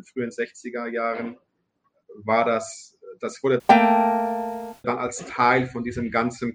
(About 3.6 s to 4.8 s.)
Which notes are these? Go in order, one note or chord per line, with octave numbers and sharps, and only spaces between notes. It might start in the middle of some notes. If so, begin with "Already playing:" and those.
A3 A#3 G5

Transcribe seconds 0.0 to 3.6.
frühen 60er Jahren war das, das wurde